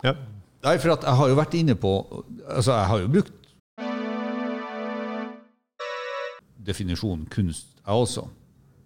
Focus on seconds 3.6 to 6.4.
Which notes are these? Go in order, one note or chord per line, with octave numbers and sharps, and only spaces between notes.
A3 B3 D5
B4 C#5 D5 E6 A#6